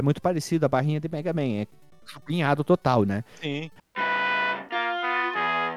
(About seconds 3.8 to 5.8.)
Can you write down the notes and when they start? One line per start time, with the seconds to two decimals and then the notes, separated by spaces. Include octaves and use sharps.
3.98 C#3 G3 B4
4.72 A#3 F4
5.03 B3
5.35 E2 G#4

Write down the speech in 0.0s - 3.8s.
É muito parecido a barrinha de Mega Man. É chupinhado total, né? Sim.